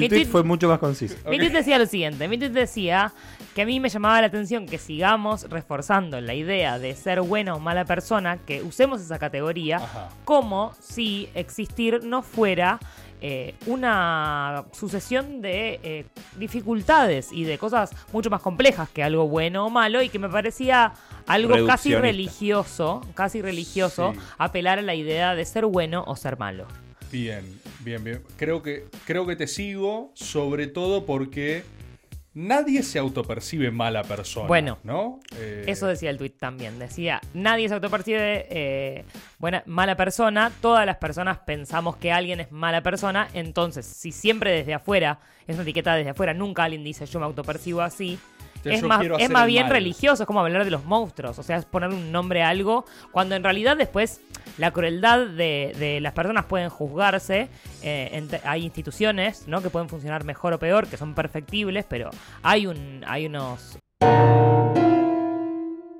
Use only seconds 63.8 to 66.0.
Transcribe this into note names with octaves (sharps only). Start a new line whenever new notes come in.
A#2 D3 D#4 A#4 D5 F#5
E4 F4